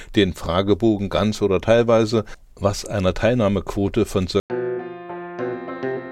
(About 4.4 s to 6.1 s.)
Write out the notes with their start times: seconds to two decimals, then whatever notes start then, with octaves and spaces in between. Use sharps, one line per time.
4.50 B2 F3
4.79 F4
5.09 F3
5.39 B2 C4
5.68 C4
5.83 C3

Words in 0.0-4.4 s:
den Fragebogen ganz oder teilweise, was einer Teilnahmequote von ca.